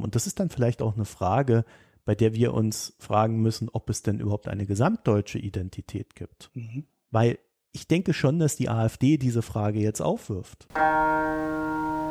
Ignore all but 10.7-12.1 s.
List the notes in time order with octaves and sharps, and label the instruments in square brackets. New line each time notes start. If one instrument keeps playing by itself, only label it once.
[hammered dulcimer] D#3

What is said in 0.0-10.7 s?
Und das ist dann vielleicht auch eine Frage, bei der wir uns fragen müssen, ob es denn überhaupt eine gesamtdeutsche Identität gibt. Mhm. Weil ich denke schon, dass die AfD diese Frage jetzt aufwirft.